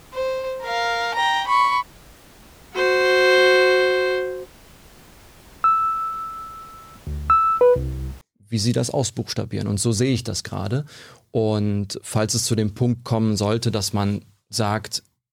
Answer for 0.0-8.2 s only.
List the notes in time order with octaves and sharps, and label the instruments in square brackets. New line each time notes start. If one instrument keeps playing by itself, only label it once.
[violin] C5
A#4 F5
G5 A#5
B5 C#6
[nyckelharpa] F#4 C5
[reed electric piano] E6
D2
E6
B4
C2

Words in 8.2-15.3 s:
wie sie das ausbuchstabieren. Und so sehe ich das gerade. Und falls es zu dem Punkt kommen sollte, dass man sagt,